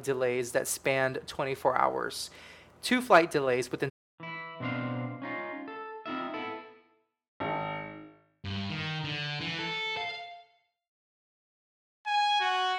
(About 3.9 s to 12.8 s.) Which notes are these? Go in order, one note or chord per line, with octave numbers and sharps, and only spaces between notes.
E3 E4
B2 C4 D4 C5 F5
C#4 D#4 F4
A4
C4 D#4 F4 E5
B3 E4 A4
G#1
G2
D#3
D3
E3
A4
F5
G#5
F#4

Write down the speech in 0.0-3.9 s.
delays that spanned 24 hours. Two flight delays within